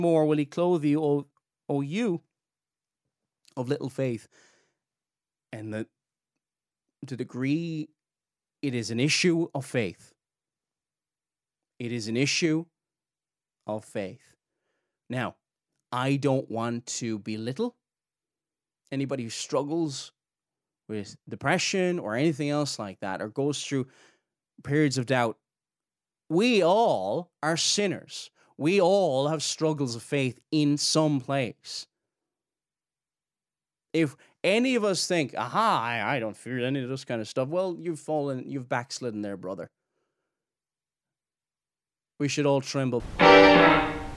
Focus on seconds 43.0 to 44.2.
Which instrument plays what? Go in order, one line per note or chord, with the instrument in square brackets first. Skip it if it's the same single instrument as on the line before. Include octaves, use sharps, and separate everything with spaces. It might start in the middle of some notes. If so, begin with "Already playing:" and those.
[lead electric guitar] E3 [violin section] D4 G4 A#4
[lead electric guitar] E3
D#3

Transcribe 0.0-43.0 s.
more will he clothe you, O, o you of little faith? And the, to degree it is an issue of faith. It is an issue of faith. Now, I don't want to belittle anybody who struggles with depression or anything else like that or goes through periods of doubt. We all are sinners. We all have struggles of faith in some place. If any of us think, aha, I, I don't fear any of this kind of stuff, well, you've fallen, you've backslidden there, brother. We should all tremble